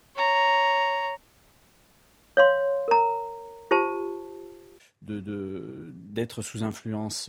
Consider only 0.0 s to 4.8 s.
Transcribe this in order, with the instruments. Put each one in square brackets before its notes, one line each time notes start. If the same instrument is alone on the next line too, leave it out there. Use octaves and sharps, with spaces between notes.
[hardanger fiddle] C#5 A#5
[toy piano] C#5 F5 C6
A#4 A#5
F4 G4 C5 A5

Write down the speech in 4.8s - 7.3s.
d'être sous influence